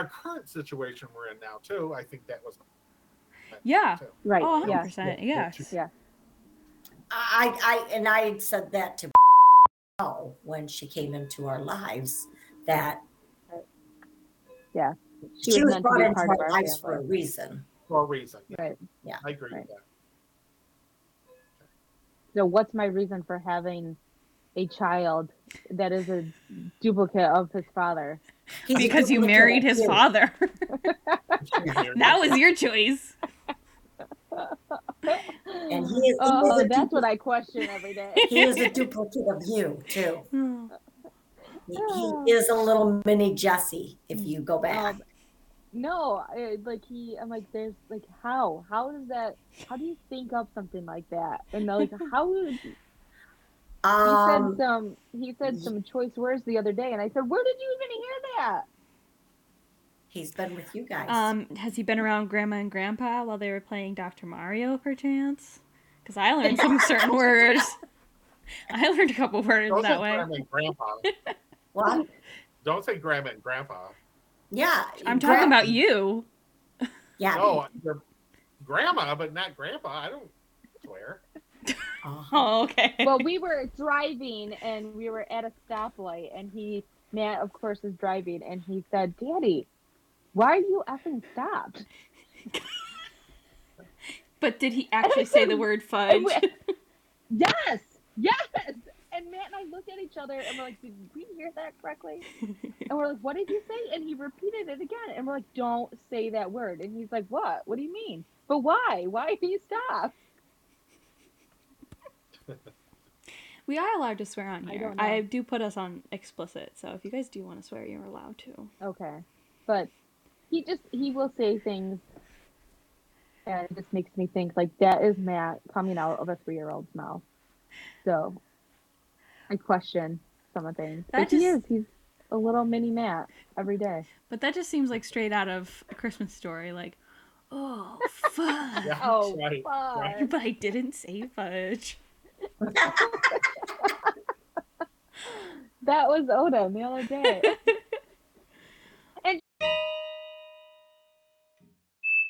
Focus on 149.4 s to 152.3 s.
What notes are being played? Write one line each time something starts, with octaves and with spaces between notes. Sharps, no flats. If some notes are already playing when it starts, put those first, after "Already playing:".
D#5 A#5 B5
E7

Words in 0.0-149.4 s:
current situation we're in now too. I think that was. Yeah. too. Right. Oh, 100 yeah. percent. Yeah. Yes. Yeah. I, I, and I said that to when she came into our lives that Yeah. she, She was was brought into our of our lives for a reason. For a reason. Yeah, Right. I agree Right. with that. So what's my reason for having a child that is a duplicate of his father? He's Because you married his you. father. that was your choice. And he is, he is Oh, that's what I question every day. he is a duplicate of you too. Hmm. He, he is a little mini Jesse if you go back. Um, no, like he, I'm like, there's like, how? How does that? How do you think up something like that? And like, how? would- He um, said some. He said some choice words the other day, and I said, where did you even hear that? He's been with you guys. Um, has he been around Grandma and Grandpa while they were playing Dr. Mario, perchance? Because I learned some certain words. I learned a couple words Don't say that way. grandma and grandpa. what? Don't say grandma and grandpa. Yeah. I'm talking gra- about you. Yeah. No, you're grandma, but not grandpa. I don't swear. Uh, Oh, okay. well, we were driving and we were at a stoplight, and he, Matt, of course, is driving, and he said, "Daddy, why are you effing stopped?" but did he actually say the word fudge? yes, yes. And Matt and I looked at each other and we're like, "Did we hear that correctly?" And we're like, "What did you say?" And he repeated it again, and we're like, "Don't say that word." And he's like, "What? What do you mean? But why? Why do you stop?" we are allowed to swear on here. don't. I, do put us on explicit, so if you guys do want to swear, you're allowed to. Okay, but he just he will say things, and it just makes me think like that is Matt coming out of a three year old's mouth. So I question some of things. That But he is. He's a little mini Matt every day. But that just seems like straight out of a Christmas story. Like, oh, fudge. Yeah, Oh, right. fuck. right. But I didn't say fudge. That was Oda the other day. And